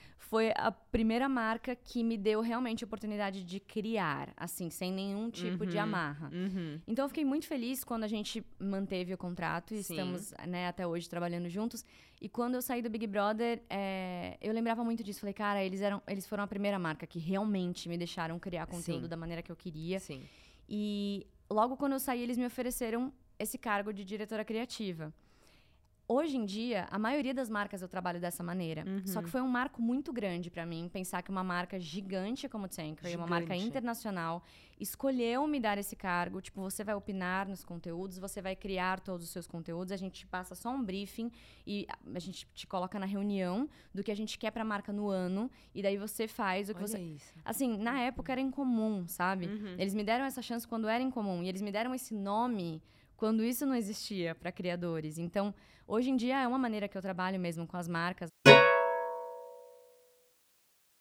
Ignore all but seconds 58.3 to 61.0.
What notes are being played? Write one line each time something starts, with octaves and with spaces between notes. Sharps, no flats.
B4 C#5 E5 A#5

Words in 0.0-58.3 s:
foi a primeira marca que me deu realmente a oportunidade de criar, assim, sem nenhum tipo de amarra. Uhum. Então eu fiquei muito feliz quando a gente manteve o contrato e Sim. estamos, né, até hoje trabalhando juntos. E quando eu saí do Big Brother, é, eu lembrava muito disso. Falei, cara, eles eram, eles foram a primeira marca que realmente me deixaram criar conteúdo Sim. da maneira que eu queria. Sim. E logo quando eu saí, eles me ofereceram esse cargo de diretora criativa. Hoje em dia, a maioria das marcas eu trabalho dessa maneira. Uhum. Só que foi um marco muito grande pra mim pensar que uma marca gigante como Tankeray, uma marca internacional, escolheu me dar esse cargo. Tipo, você vai opinar nos conteúdos, você vai criar todos os seus conteúdos. A gente passa só um briefing e a gente te coloca na reunião do que a gente quer pra marca no ano. E daí você faz o que Olha você. isso. Assim, na época era incomum, sabe? Eles me deram essa chance quando era incomum. E eles me deram esse nome quando isso não existia para criadores. Então, hoje em dia é uma maneira que eu trabalho mesmo com as marcas.